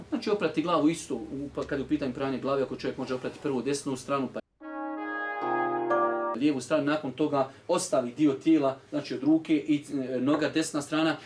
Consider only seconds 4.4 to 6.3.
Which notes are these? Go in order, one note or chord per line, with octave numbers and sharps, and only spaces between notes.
C#4 D#4
A#2 G#4
C3 D#3 F4
A#3 D5 F#5 D6